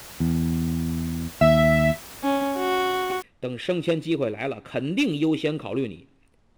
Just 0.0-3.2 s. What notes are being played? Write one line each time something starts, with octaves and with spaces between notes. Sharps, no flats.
E2
D#2 E5
C#4
F#4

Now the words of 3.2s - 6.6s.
等升迁机会来了，肯定优先考虑你。